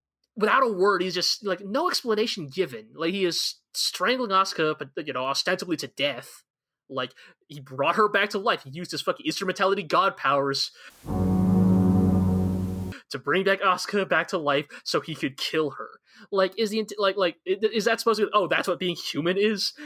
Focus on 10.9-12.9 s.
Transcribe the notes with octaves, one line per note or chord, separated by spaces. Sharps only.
G#1 F#2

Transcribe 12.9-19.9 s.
to bring back Asuka back to life so he could kill her. Like is the like like is that supposed to? Be, oh, that's what being human is.